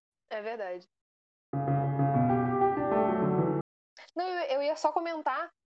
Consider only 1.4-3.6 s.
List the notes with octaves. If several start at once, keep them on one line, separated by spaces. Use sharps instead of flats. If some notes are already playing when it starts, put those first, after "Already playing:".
C#3
C#3
C#3
C#3
B2
G4
G4
G4
D4
A3
F#3
D3
E3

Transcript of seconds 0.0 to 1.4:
É verdade.